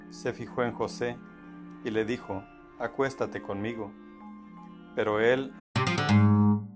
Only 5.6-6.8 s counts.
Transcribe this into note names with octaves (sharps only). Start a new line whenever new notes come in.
C3
F3
D3
G#2